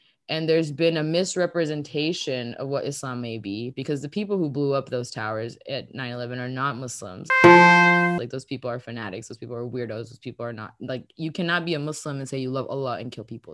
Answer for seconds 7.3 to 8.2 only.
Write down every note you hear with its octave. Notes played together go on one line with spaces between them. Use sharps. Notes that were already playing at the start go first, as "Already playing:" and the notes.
Already playing: C5
F3